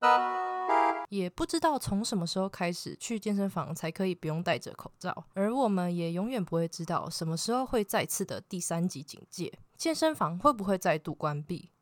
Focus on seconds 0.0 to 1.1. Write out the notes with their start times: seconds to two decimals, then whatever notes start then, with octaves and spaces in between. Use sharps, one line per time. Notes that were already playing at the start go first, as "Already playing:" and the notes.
0.03 B3 A#4 B4 D#5 E6 F#6
0.17 F#4
0.68 E4 G4 G#4 A#4 F5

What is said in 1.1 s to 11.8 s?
也不知道从什么时候开始，去健身房才可以不用戴着口罩。而我们也永远不会知道，什么时候会再次的第三级警戒，健身房会不会再度关闭。